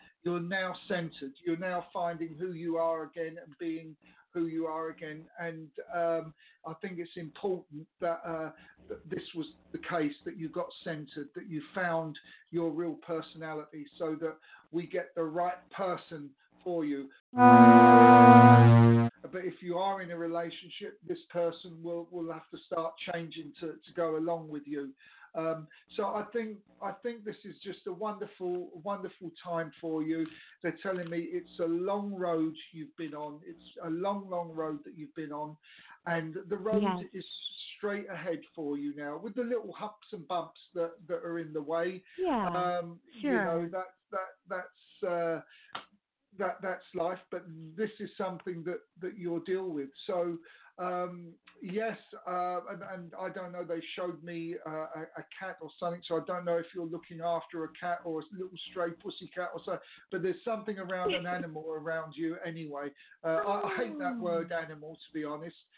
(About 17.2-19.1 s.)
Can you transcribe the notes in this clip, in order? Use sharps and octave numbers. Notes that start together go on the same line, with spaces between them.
A#2 B3